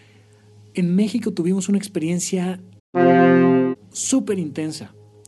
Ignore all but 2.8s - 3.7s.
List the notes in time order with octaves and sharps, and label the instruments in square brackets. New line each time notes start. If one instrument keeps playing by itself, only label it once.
[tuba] C3 [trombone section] F3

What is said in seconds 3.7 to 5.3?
súper intensa,